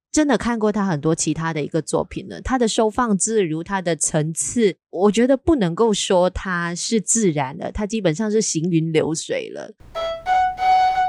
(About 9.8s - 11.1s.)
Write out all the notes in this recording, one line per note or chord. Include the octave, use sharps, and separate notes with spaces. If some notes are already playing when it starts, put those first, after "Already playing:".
E5
F#5
F#5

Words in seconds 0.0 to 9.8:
真的看过他很多其他的一个作品了，他的收放自如，他的层次，我觉得不能够说他是自然的，他基本上是行云流水了。